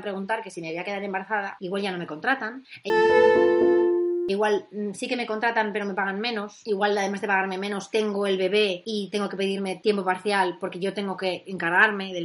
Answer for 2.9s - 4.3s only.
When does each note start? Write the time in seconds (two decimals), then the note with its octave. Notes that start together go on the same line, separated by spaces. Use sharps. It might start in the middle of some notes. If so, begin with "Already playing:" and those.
Already playing: F4 A4
3.09 B4
3.35 F4
3.61 F4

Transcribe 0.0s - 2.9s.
a preguntar que si me voy a quedar embarazada, igual ya no me contratan, e